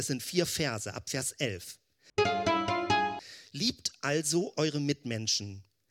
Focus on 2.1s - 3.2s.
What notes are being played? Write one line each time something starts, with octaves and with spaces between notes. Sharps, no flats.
G#4
F4
E4
F4
G#4